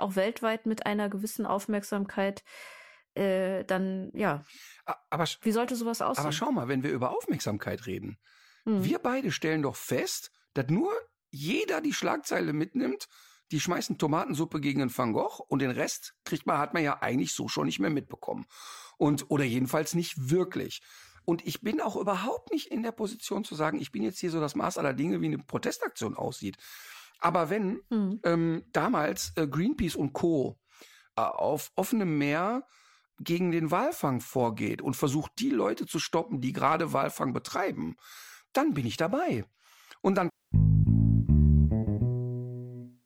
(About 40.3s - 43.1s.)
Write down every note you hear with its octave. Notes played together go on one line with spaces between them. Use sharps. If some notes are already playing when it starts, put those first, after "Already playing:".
G#1
A1
D2
A2
G#2
B2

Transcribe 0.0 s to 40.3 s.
auch weltweit mit einer gewissen Aufmerksamkeit äh, dann, ja. Aber, Wie sollte sowas aussehen? Aber schau mal, wenn wir über Aufmerksamkeit reden, mhm. wir beide stellen doch fest, dass nur jeder die Schlagzeile mitnimmt, die schmeißen Tomatensuppe gegen einen Van Gogh und den Rest kriegt man, hat man ja eigentlich so schon nicht mehr mitbekommen. Und, oder jedenfalls nicht wirklich. Und ich bin auch überhaupt nicht in der Position zu sagen, ich bin jetzt hier so das Maß aller Dinge, wie eine Protestaktion aussieht. Aber wenn mhm. ähm, damals äh, Greenpeace und Co. Äh, auf offenem Meer gegen den Walfang vorgeht und versucht, die Leute zu stoppen, die gerade Walfang betreiben, dann bin ich dabei. Und dann